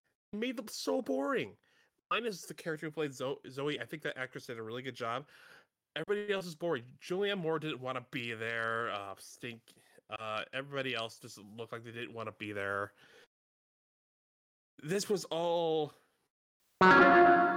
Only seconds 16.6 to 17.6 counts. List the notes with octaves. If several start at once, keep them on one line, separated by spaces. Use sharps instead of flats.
F#3
C#4
F4